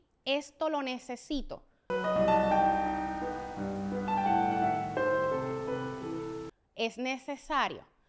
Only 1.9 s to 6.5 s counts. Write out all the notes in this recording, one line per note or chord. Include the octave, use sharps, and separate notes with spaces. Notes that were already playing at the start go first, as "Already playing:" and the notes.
Already playing: F#3 B4
D#5
C2
A5
D#4 G5
D#4
B3
G2
B3
A5
G5
A2 F#5
F#5
D#3 E5
D#3 C5
C3 A4
C3 B4
E3 A4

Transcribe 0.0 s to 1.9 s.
esto lo necesito,